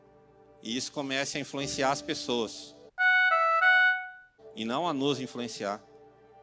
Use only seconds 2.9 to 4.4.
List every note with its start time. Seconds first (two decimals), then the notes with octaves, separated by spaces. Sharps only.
2.99 F#5
3.31 E5
3.62 F#5